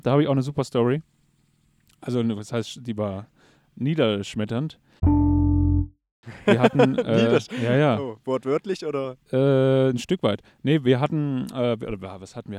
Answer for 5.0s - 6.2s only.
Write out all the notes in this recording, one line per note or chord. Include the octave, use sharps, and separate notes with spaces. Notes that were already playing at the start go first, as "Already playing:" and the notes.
F1 D4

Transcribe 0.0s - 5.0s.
Da habe ich auch eine super Story. Also, das heißt, die war niederschmetternd.